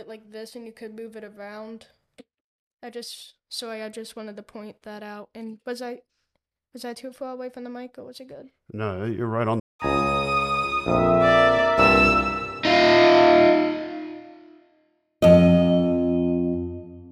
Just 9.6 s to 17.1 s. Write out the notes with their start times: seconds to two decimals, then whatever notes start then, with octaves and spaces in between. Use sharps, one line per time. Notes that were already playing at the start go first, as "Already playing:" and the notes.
9.82 C#2 G#5 A#5 D#6
10.86 A#1 F2 A#4 E5
11.22 D5
11.78 C2 G2 A#2 E6
12.65 D#4 F4
15.22 F2 D#5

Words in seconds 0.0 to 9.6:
it like this and you could move it around. I just sorry, I just wanted to point that out. And was I was I too far away from the mic or was it good? No, you're right on